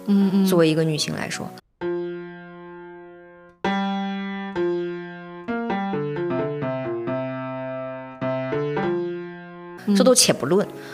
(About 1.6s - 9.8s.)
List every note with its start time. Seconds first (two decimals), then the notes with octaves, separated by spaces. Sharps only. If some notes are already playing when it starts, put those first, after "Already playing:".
1.81 F3
3.64 G3
4.56 F3
5.48 A#3
5.70 G3
5.93 D3
6.16 F3
6.30 C3
6.39 D3
6.62 C3
6.85 A#2
7.07 C3
8.22 C3
8.52 D3
8.76 G3
8.83 F3